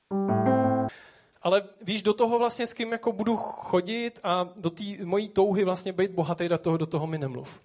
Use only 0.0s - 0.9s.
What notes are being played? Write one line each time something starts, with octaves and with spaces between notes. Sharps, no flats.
G3
A2
C4
A2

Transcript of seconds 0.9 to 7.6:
Ale víš, do toho vlastně s kým jako budu chodit a do té mojí touhy vlastně být bohatý, do toho, do toho mi nemluv.